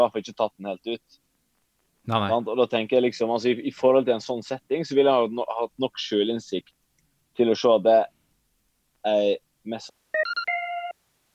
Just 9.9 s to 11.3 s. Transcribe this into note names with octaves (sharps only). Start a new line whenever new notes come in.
D#5
F6
F6
F5